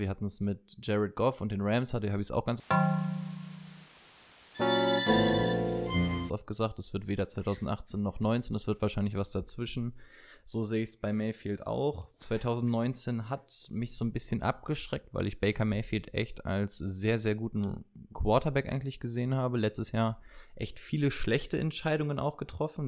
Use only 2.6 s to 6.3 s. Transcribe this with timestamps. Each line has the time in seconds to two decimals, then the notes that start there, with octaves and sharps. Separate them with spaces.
2.71 D#3 F#3 G5 B5 C6
4.59 A#2 F#3 C#4 B5 A6
5.06 G#1 A2 F3 A3 B3
5.40 A#1
5.89 F2 C6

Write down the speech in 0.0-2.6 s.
Wir hatten es mit Jared Goff und den Rams, hatte habe ich es auch ganz